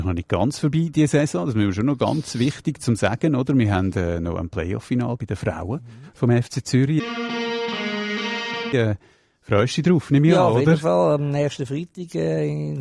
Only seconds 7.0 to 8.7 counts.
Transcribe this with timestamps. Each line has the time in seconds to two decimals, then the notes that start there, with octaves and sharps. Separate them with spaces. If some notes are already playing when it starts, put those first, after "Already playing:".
Already playing: A#3
7.30 A#3
7.68 A#3
7.73 G#3
8.17 A#3
8.54 A#3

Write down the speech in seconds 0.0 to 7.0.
noch nicht ganz vorbei, die Saison. Das ist mir schon noch ganz wichtig zu sagen, oder? Wir haben äh, noch ein Playoff-Final bei den Frauen vom FC Zürich.